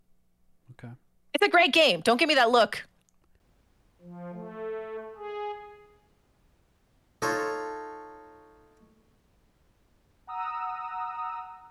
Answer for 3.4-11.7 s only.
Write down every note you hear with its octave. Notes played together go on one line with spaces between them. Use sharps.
F3
A3
G#4
D#4 F4 A4 C#5
F#5 A#5 D#6 E6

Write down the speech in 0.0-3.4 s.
Okay. It's a great game. Don't give me that look.